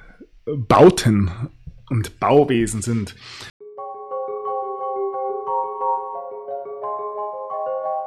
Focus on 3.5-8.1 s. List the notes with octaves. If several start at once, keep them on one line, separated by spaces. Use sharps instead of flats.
G#4
C#5 G5 C#6
G#4
C5 G5 C#6
G#4
C5 G5 C#6
G4
C5 G5 C#6
G4
C5 G5 C#6
G#4
C5 G5 A#5 C#6
G#4
C5 G5 A#5 C#6
G#4
C#5 F5
G#4
C#5 F5
G#4
D#5 G#5 C6
G#4
D#5 G#5 C6
C5
D#5 G5 C#6
C5
D#5 G5 C#6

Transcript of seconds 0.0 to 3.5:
Bauten und Bauwesen sind.